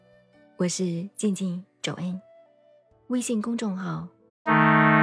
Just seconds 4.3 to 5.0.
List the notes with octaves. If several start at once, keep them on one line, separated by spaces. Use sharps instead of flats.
D#3 A3 D#4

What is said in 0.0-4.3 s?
我是静静周恩，微信公众号